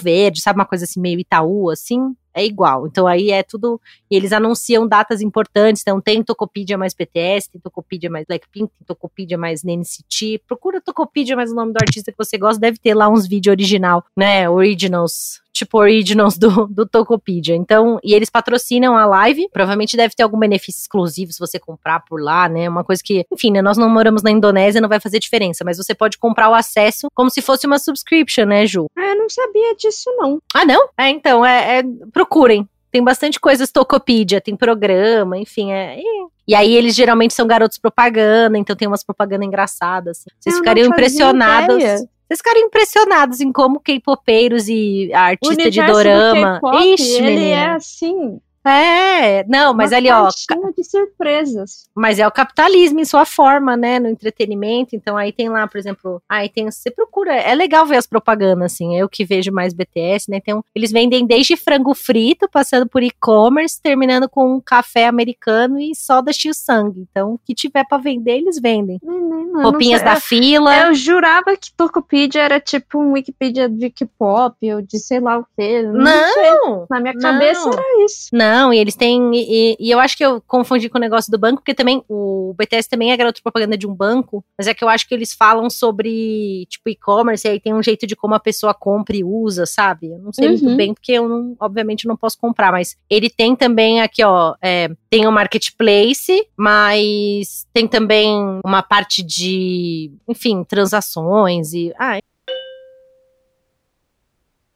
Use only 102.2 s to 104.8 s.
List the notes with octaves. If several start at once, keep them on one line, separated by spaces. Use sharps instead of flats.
C5 F#7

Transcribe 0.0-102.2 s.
verde, sabe? Uma coisa assim, meio Itaú, assim. É igual. Então aí é tudo. Eles anunciam datas importantes. Então tem Tokopedia mais BTS, tem Tokopedia mais Blackpink, tem Tokopedia mais NCT. Procura Tokopedia mais o nome do artista que você gosta. Deve ter lá uns vídeos original, né? Originals. Tipo originals do, do Tokopedia. Então, e eles patrocinam a live. Provavelmente deve ter algum benefício exclusivo se você comprar por lá, né? Uma coisa que, enfim, né? Nós não moramos na Indonésia, não vai fazer diferença. Mas você pode comprar o acesso como se fosse uma subscription, né, Ju? Ah, eu não sabia disso, não. Ah, não? É, então, é, é- procurem. Tem bastante coisas Tokopedia, tem programa, enfim, é. E, e aí eles geralmente são garotos propaganda, então tem umas propaganda engraçadas. Assim. Vocês Eu ficariam impressionados. ideia. Vocês ficariam impressionados em como K-popeiros e artista de dorama. Ixi, ele menina. é assim. É, não, mas uma ali, ó, de surpresas. mas é o capitalismo em sua forma, né, no entretenimento. Então aí tem lá, por exemplo, aí tem, você procura, é legal ver as propagandas assim. Eu que vejo mais BTS, né? Um- eles vendem desde frango frito, passando por e-commerce, terminando com um café americano e soda Tio Sangue. Então, o que tiver pra vender, eles vendem. Eu não Roupinhas sei. da fila. Eu jurava que Tokopedia era tipo um Wikipedia de K-pop ou de sei lá o quê. Não, sei. Não! Na minha cabeça era isso. Não, e eles têm. E, e eu acho que eu confundi com o negócio do banco, porque também o BTS também é garoto propaganda de um banco, mas é que eu acho que eles falam sobre, tipo, e-commerce, e aí tem um jeito de como a pessoa compra e usa, sabe? Eu não sei muito Uhum. bem, porque eu não, obviamente, não posso comprar, mas ele tem também aqui, ó, é, tem o marketplace, mas tem também uma parte de, enfim, transações e, ah,